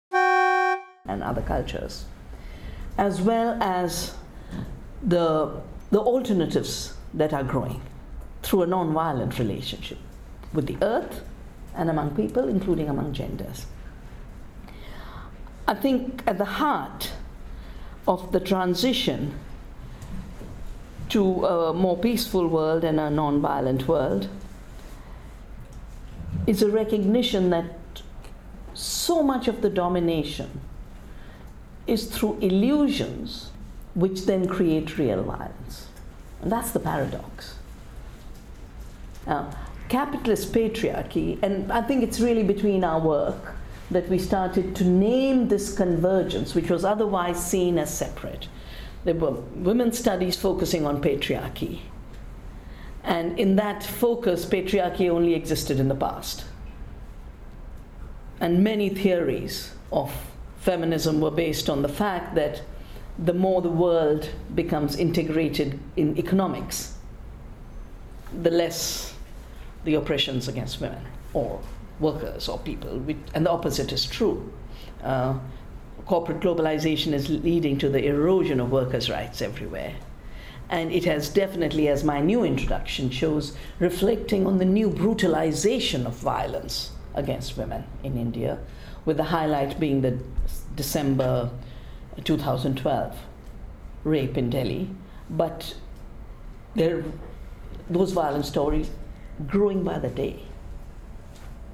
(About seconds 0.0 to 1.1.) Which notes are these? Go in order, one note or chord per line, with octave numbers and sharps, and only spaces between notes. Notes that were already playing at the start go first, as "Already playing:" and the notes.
F#4 G5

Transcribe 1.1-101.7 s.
and other cultures, as well as the, the alternatives that are growing through a non-violent relationship with the earth and among people, including among genders. I think at the heart of the transition to a more peaceful world and a non-violent world is a recognition that so much of the domination is through illusions which then create real violence. And that's the paradox. Now, capitalist patriarchy, and I think it's really between our work that we started to name this convergence, which was otherwise seen as separate. There were women's studies focusing on patriarchy. And in that focus, patriarchy only existed in the past. And many theories of feminism were based on the fact that the more the world becomes integrated in economics, the less the oppressions against women or workers or people. And the opposite is true. Uh, corporate globalization is leading to the erosion of workers' rights everywhere. And it has definitely, as my new introduction shows, reflecting on the new brutalization of violence against women in India, with the highlight being the December 2012 rape in Delhi. But there, those violent stories growing by the day.